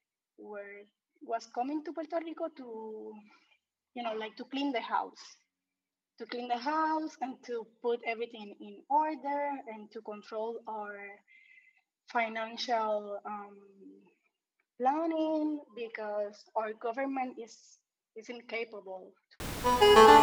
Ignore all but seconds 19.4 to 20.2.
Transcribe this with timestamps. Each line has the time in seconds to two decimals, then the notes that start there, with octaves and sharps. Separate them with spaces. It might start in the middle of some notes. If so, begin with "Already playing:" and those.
19.65 B3
19.81 G#4
19.96 A3
20.08 D4